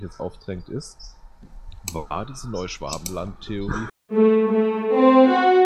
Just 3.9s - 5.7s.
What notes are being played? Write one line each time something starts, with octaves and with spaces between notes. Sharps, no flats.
A3
A3
C4
F#4